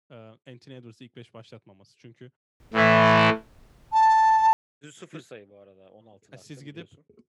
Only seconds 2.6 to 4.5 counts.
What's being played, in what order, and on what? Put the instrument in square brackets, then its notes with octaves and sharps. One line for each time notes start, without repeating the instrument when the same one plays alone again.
[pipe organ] A2 E3 A3 E4
[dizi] A5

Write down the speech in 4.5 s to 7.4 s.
Düz sıfır sayı bu arada 16 Ha, siz gidip